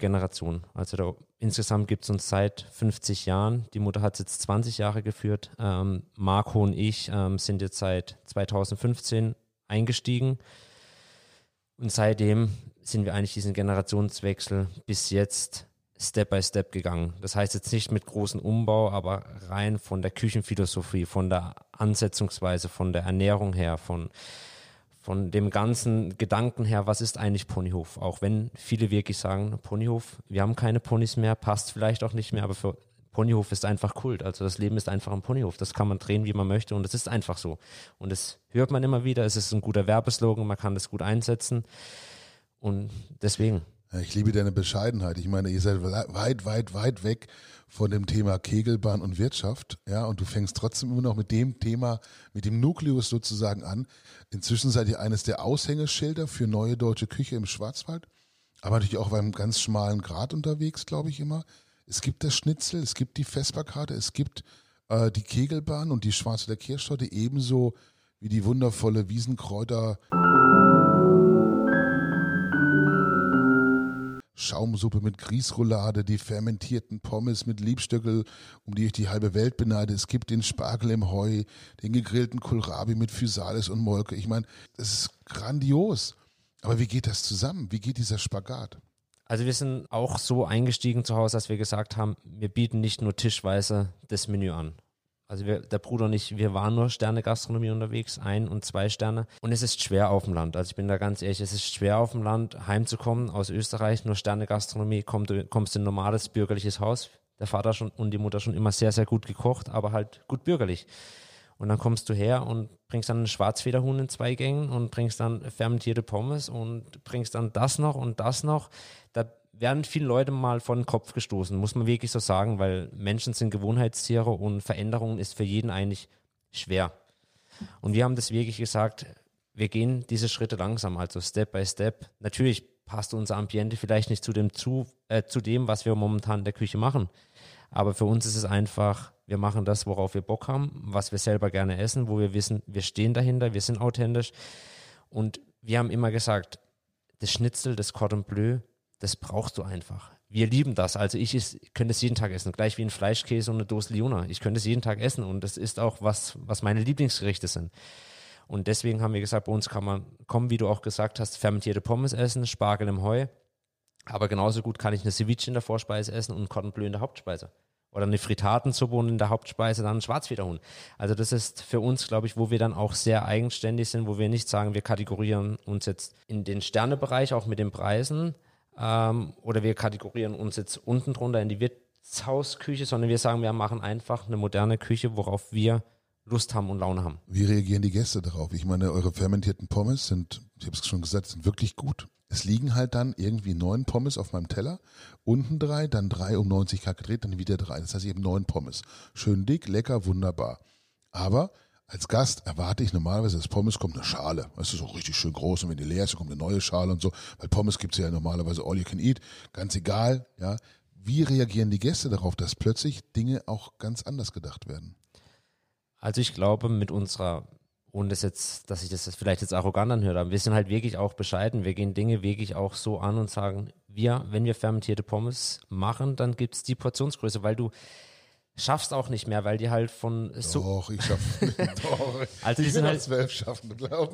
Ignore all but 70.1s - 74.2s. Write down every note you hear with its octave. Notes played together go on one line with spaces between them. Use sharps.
F2 E6
F6
C3 E6
G1
E3
F#3
A3
A2
C4
G6
E2 G#6
C#3
F#1 G6
F#1
D3 F#6
G3
E6
F#2 F6
C4
C3 F6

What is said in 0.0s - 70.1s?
Generation. Also da, insgesamt gibt es uns seit 50 Jahren. Die Mutter hat es jetzt 20 Jahre geführt. Ähm, Marco und ich ähm, sind jetzt seit 2015 eingestiegen. Und seitdem sind wir eigentlich diesen Generationswechsel bis jetzt Step by Step gegangen. Das heißt jetzt nicht mit großem Umbau, aber rein von der Küchenphilosophie, von der Ansetzungsweise, von der Ernährung her, von, von dem ganzen Gedanken her, was ist eigentlich Ponyhof? Auch wenn viele wirklich sagen, Ponyhof, wir haben keine Ponys mehr, passt vielleicht auch nicht mehr, aber für Ponyhof ist einfach Kult. Also das Leben ist einfach ein Ponyhof. Das kann man drehen, wie man möchte und es ist einfach so. Und das hört man immer wieder. Es ist ein guter Werbeslogan, man kann das gut einsetzen. Und deswegen. Ich liebe deine Bescheidenheit. Ich meine, ihr seid weit, weit, weit weg von dem Thema Kegelbahn und Wirtschaft, ja, und du fängst trotzdem immer noch mit dem Thema, mit dem Nukleus sozusagen an. Inzwischen seid ihr eines der Aushängeschilder für neue deutsche Küche im Schwarzwald, aber natürlich auch beim ganz schmalen Grad unterwegs, glaube ich immer. Es gibt das Schnitzel, es gibt die Vesperkarte, es gibt äh, die Kegelbahn und die Schwarze der Kirschtorte ebenso wie die wundervolle Wiesenkräuter